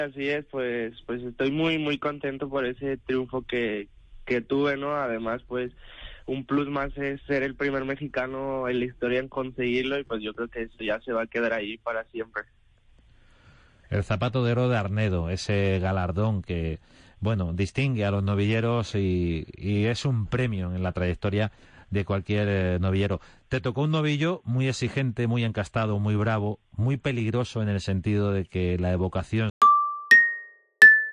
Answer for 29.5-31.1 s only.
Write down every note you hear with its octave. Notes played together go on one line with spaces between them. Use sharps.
D6
A#6
A6